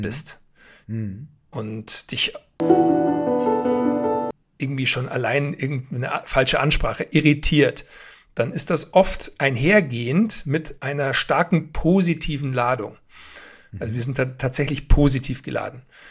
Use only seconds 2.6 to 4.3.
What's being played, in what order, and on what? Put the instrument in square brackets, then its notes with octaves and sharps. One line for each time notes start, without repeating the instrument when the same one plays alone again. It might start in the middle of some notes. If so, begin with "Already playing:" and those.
Already playing: [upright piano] E3 B3 D4
F#4
D4
D4
B3
A4
B3
D4
A4